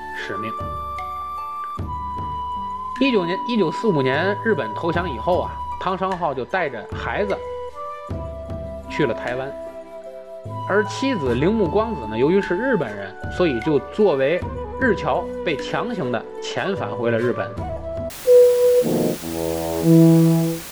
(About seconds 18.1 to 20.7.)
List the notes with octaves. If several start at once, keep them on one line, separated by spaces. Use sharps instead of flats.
B4
B2 D#3 F3 A3 A#3
E2
E3